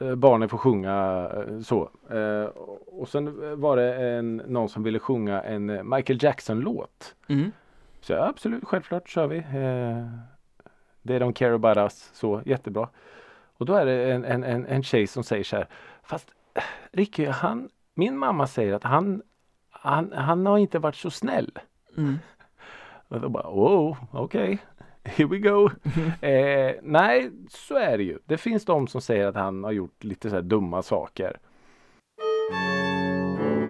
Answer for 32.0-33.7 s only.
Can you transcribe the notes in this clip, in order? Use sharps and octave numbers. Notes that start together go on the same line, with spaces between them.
A4 D#5
F#2 C#3 C#5 A5
A1 D2 E3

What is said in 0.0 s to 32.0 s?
Eh, barnen får sjunga eh, så. Eh, och sen var det en, någon som ville sjunga en Michael Jackson-låt. Mm. Så ja, absolut, självklart kör vi. Eh, They don't care about us. Så, jättebra. Och då är det en, en, en, en tjej som säger så här. Fast eh, Ricky, han, min mamma säger att han, han, han har inte varit så snäll. Mm. Och då bara, oh, okej. Here we go. eh, nej, så är det ju. Det finns de som säger att han har gjort lite så här dumma saker.